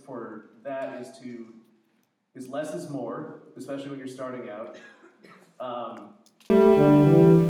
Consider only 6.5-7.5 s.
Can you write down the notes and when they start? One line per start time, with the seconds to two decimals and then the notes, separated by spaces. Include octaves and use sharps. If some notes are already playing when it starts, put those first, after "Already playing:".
Already playing: G3 A3
6.77 D3
7.06 E3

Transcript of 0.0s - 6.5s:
for that is to is less is more, especially when you're starting out. Um,